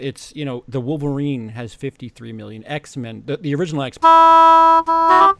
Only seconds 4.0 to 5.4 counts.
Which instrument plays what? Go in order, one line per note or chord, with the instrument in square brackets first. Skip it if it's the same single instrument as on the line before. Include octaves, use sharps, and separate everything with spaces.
[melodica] E4
E4
F#4
G4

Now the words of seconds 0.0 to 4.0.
it's you know the Wolverine has fifty three million. X Men, the, the original X